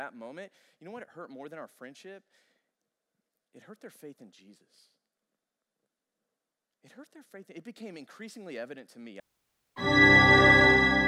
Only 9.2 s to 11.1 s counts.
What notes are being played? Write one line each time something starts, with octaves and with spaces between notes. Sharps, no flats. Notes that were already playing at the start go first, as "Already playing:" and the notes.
G1 C2 D4 G4 G#6 B6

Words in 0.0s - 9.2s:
that moment, you know what it hurt more than our friendship? It hurt their faith in Jesus. It hurt their faith. It became increasingly evident to me.